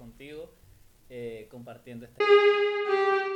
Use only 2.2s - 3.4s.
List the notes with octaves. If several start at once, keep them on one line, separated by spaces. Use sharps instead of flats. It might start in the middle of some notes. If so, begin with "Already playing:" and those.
Already playing: G#4
G4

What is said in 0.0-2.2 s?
contigo eh, compartiendo esta